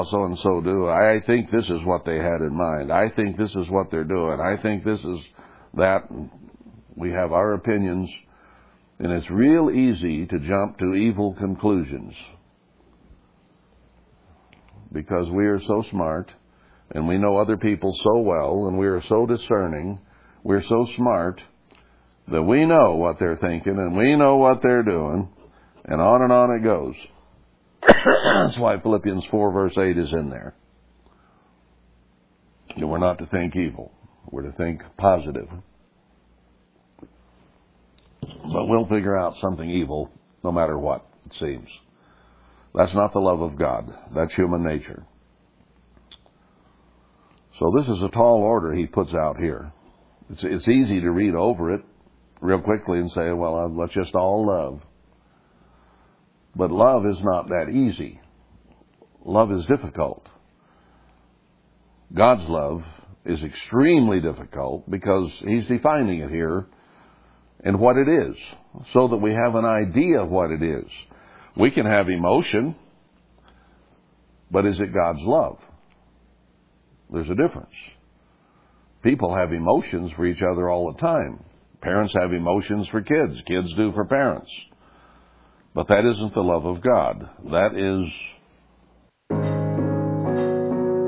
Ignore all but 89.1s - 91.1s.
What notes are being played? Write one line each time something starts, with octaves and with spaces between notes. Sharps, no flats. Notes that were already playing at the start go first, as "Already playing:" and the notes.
G#2 D#3 G#3 C#4
G#2 D#3 G#3 C#4
F#3 B3 F#4 C#5
F#3 B3 F#4 C#5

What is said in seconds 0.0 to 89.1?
so and so do. I think this is what they had in mind. I think this is what they're doing. I think this is that. We have our opinions, and it's real easy to jump to evil conclusions because we are so smart and we know other people so well and we are so discerning, we're so smart that we know what they're thinking and we know what they're doing, and on and on it goes. That's why Philippians 4 verse 8 is in there. We're not to think evil. We're to think positive. But we'll figure out something evil no matter what, it seems. That's not the love of God. That's human nature. So this is a tall order he puts out here. It's, it's easy to read over it real quickly and say, well, uh, let's just all love. But love is not that easy. Love is difficult. God's love is extremely difficult because he's defining it here and what it is so that we have an idea of what it is. We can have emotion, but is it God's love? There's a difference. People have emotions for each other all the time. Parents have emotions for kids. Kids do for parents. But that isn't the love of God. That is